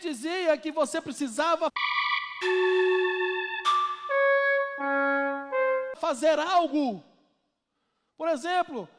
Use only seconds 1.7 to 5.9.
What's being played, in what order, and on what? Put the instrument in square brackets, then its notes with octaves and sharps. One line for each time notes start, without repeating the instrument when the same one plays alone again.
[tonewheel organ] B5 C#6 D6
[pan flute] F#4 [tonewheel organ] A5
[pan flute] D6
[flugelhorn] C#5
C#4
C5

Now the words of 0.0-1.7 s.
dizia que você precisava